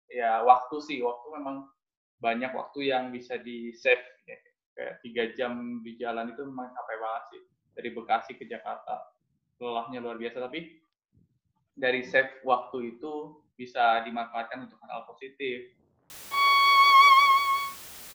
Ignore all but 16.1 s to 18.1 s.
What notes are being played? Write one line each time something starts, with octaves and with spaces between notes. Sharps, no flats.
C#6